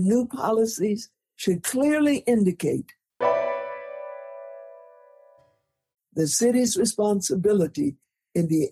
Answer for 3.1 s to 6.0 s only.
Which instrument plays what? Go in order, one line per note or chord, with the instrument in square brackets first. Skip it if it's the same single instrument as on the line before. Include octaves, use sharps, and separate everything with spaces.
[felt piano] B4 C#5 D5 E5 G5 B5